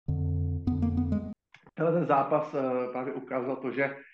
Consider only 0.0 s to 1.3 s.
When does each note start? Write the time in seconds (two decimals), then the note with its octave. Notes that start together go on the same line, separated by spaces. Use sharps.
0.08 F2 D3
0.67 F2 B3
0.72 D3
0.82 A#3
0.97 B3
1.12 G#3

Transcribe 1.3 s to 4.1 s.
tenhle ten zápas uh, právě ukázal to, že